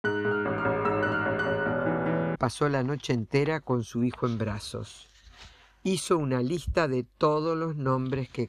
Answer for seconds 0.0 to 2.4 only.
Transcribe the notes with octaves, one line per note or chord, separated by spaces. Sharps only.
G#2 F#6
G#2
F6
A1
F6
A1
G#2 E6
A1 F#6
F6
A1
F#6
A1
E1
E3
E3